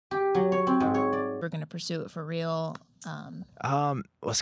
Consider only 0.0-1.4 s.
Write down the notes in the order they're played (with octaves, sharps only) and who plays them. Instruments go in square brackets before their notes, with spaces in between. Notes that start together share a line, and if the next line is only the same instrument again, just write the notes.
[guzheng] G4
F#3
C#5
C4
G#2
C#5
D5